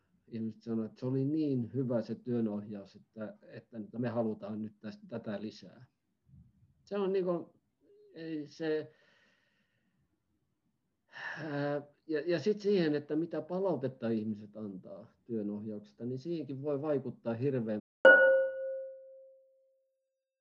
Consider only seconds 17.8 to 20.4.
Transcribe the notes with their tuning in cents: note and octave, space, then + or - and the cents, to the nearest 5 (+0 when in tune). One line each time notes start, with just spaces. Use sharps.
C5 +25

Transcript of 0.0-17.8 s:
ihmiset sanoo, että se oli niin hyvä se työnohjaus, että, että me halutaan nyt tästä, tätä lisää. Se on niin kuin, ei se, ja, ja sitten siihen, että mitä palautetta ihmiset antaa työnohjauksesta, niin siihenkin voi vaikuttaa hirveän